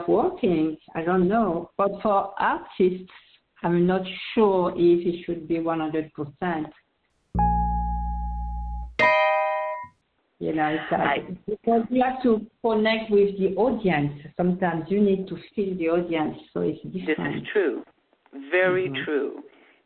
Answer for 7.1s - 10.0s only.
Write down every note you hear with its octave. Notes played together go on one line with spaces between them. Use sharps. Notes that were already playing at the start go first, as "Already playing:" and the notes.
A#1 G#5
D#5 G5 B5 A#6 C7